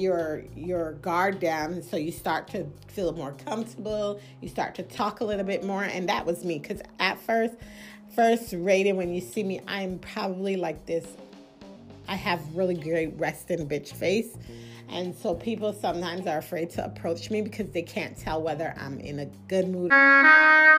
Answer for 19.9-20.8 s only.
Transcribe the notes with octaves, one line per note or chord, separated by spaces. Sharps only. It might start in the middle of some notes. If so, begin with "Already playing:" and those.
Already playing: C#4
D#4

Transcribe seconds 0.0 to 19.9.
your your guard down so you start to feel more comfortable you start to talk a little bit more and that was me because at first first rated when you see me i'm probably like this i have really great resting bitch face. And so people sometimes are afraid to approach me because they can't tell whether i'm in a good mood